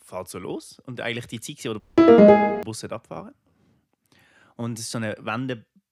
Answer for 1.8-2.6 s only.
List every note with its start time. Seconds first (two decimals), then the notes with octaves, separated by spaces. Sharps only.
1.98 E4
2.08 A#3
2.18 G#3
2.28 G#4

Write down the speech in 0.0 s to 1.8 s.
fährt so los. Und eigentlich die Zeit, wo der